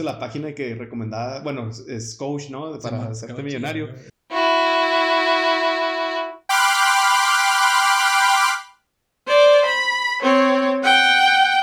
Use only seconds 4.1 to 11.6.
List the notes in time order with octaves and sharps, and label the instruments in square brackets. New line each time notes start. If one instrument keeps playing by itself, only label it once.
[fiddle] E4 F#4
[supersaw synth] G5 B5 C6 D6 F6 F#6
[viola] C5 D5
B5
C4 C#5
F#5 G5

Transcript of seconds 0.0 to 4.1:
la página que recomendaba, bueno, es coach, ¿no? Para hacerte millonario.